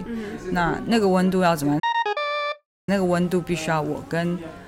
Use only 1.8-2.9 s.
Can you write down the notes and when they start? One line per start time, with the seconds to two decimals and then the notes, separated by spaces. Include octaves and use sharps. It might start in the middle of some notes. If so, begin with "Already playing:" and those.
1.83 A#5
1.94 A#5
2.06 G#4
2.17 D5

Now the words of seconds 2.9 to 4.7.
那个温度必须要我跟